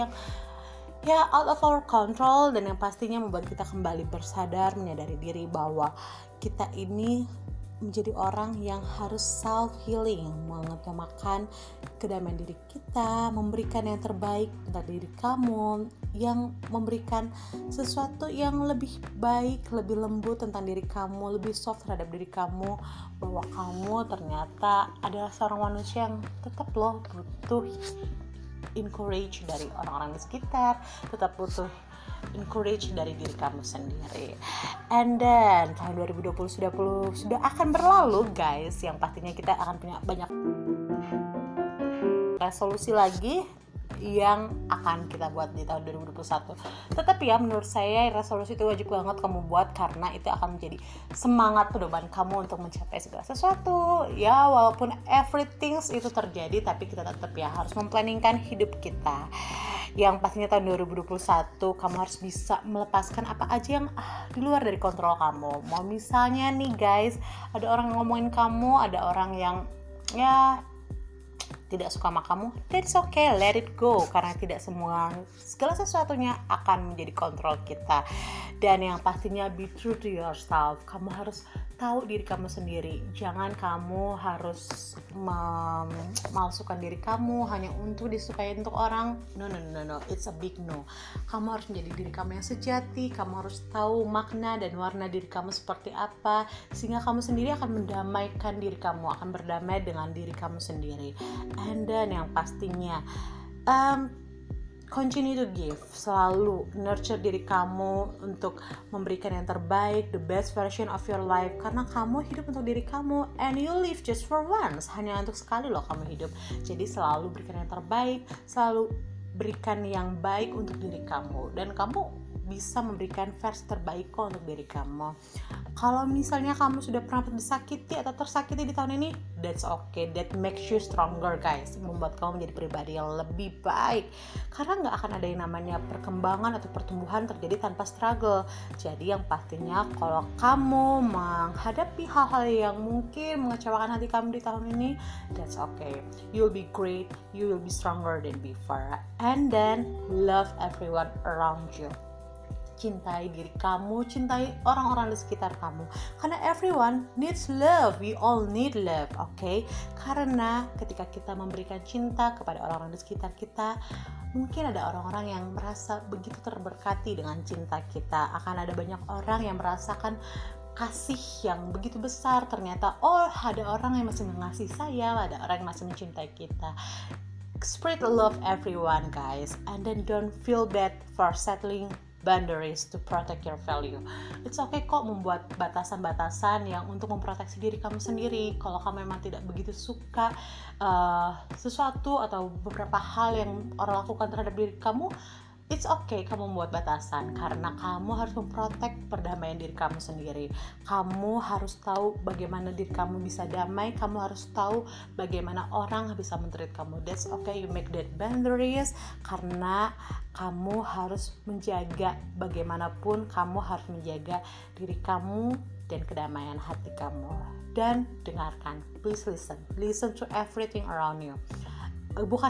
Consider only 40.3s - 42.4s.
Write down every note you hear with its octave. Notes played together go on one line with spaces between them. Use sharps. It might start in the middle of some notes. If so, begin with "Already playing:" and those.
Already playing: A#3 G4
E3
E3
F3
F3
C4
F4
C#4
G3